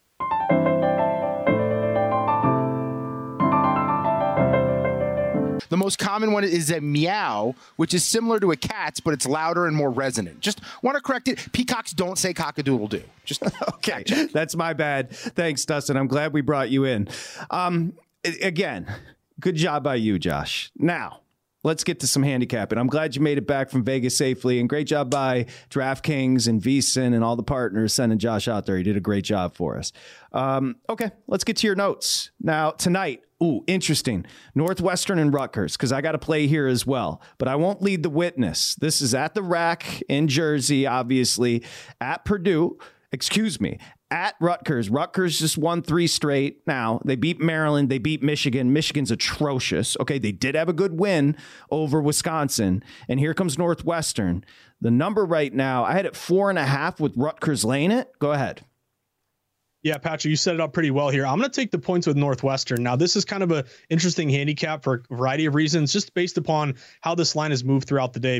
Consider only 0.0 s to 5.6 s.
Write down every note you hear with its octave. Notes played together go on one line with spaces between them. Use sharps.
C6
A5
G5
G2 E3 C4 C5 E5
C5 E5
D5 G5
E5 A5
D5 G5
A2 A3 E4 C5 E5
D5
D5
D5
D5 G5
G5 C6
A5 D6
C3 A3 C4 E4 A5 D6
G2 D3 C4 E4 C6
A5 D6
G5 C6
C6 E6
A5 D6
E5 A5
D5 G5
E2 C3 G3 C5 E5
C5
D5
C5
D5
D5
G2 D3 A3 C4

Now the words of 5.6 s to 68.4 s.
The most common one is a meow, which is similar to a cat's, but it's louder and more resonant. Just want to correct it. Peacocks don't say cockadoodle doo. Just okay. That's my bad. Thanks, Dustin. I'm glad we brought you in. Um, again, good job by you, Josh. Now, let's get to some handicapping. I'm glad you made it back from Vegas safely, and great job by DraftKings and VSiN and all the partners sending Josh out there. He did a great job for us. Um, okay, let's get to your notes now. Tonight, ooh, interesting. Northwestern and Rutgers, because I got to play here as well. But I won't lead the witness. This is at the rack in Jersey, obviously, at Purdue. Excuse me, at Rutgers. Rutgers just won three straight. Now they beat Maryland. They beat Michigan. Michigan's atrocious. Okay, they did have a good win over Wisconsin. And here comes Northwestern. The number right now, I had it four and a half with Rutgers laying it. Go ahead. Yeah, Patrick, you set it up pretty well here. I'm going to take the points with Northwestern. Now, this is kind of a interesting handicap for a variety of reasons, just based upon how this line has moved throughout the day.